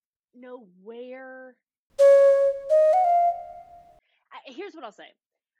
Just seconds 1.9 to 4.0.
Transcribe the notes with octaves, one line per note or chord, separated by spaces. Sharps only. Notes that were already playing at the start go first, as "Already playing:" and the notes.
C#5
D#5
F#5
F5